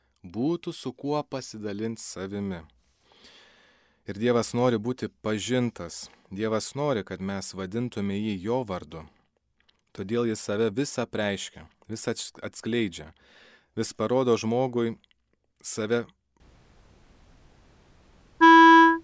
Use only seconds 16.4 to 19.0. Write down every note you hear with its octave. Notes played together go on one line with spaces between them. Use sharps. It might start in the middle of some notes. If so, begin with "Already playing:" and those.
E4